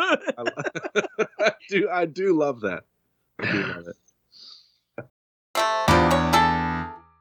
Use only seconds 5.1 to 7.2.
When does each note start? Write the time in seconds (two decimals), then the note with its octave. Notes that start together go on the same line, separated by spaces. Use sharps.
5.55 C3 A3 C4
5.88 E2 F3 D4 G4 B5
6.11 C#4 C#5
6.33 E4 G#4 A4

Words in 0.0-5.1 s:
I, lo- I do, I do love that. I do love it.